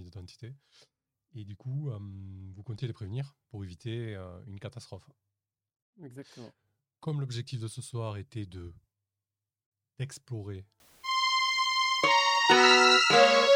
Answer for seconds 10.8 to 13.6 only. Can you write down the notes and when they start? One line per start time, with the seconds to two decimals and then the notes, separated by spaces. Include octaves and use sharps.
11.02 C6
12.03 C#5 A#5
12.49 B3 F#4 E6 F6 B6
13.10 G#3 A#3 C#5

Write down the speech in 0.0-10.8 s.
identité. Et du coup, vous comptiez les prévenir pour éviter une catastrophe. Exactement. Comme l'objectif de ce soir était de d'explorer